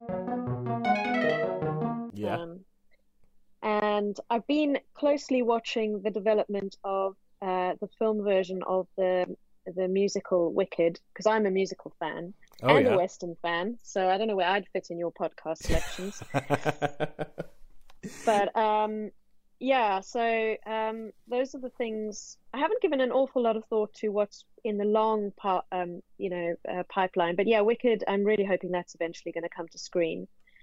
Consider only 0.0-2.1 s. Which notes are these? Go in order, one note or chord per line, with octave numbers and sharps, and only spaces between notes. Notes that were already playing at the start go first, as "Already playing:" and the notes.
Already playing: A#3
F#3
B3
B2
A#3
G#3 F#5
G#5
B3 F#5
E5
D#3 D#5
E5
F#3
D#3
A#3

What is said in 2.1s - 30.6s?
Yeah. Um, and I've been closely watching the development of uh, the film version of the the musical Wicked because I'm a musical fan Oh and a yeah. Western fan. So I don't know where I'd fit in your podcast selections. but um, yeah, so um, those are the things. I haven't given an awful lot of thought to what's in the long part, um, you know, uh, pipeline. But yeah, Wicked. I'm really hoping that's eventually going to come to screen.